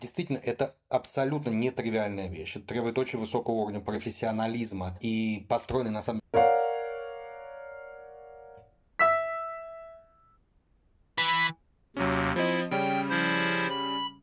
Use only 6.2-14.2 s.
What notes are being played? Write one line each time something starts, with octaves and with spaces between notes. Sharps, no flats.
A#4 C#5 D5 F5 F#5
E5 E6 B6
E3 B5
D#2 C3 F#3 C#4
F3 C4 E4 D#5
C#3 G3 C#4 G5
F3 E4 C5
B5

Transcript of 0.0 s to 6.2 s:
действительно это абсолютно нетривиальная вещь. Это требует очень высокого уровня профессионализма и построенной на самом